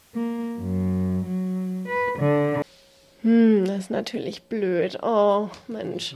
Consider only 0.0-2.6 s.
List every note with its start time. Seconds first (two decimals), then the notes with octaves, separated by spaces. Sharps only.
0.15 A#3
0.59 F#2
1.26 F#3
1.88 B4
2.19 D3